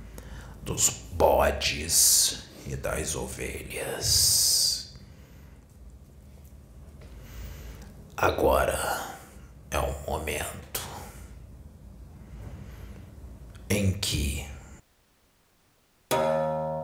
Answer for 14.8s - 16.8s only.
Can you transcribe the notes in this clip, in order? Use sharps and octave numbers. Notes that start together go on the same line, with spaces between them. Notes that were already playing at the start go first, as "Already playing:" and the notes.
D#2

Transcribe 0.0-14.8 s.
dos bodes e das ovelhas. Agora é um momento em que